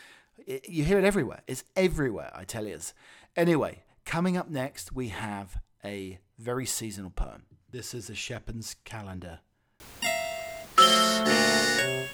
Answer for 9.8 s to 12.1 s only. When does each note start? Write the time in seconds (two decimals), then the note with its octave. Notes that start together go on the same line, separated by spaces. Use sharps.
10.02 E5 F5 A#5
10.78 F3 F#3 A3 A#3 F#4 E6 G7
11.26 D2 A#2 F4 F#5 A#5
11.79 C3 C#5